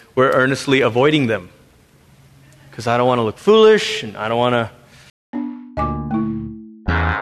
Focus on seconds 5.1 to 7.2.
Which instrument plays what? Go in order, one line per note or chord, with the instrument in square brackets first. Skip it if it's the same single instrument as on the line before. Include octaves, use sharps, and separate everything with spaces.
[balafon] B3 D4
[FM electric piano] D2 A#2 [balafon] D#5 G#5 D6
[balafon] A3 E4
[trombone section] A1 G#2 [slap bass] E2 [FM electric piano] C#3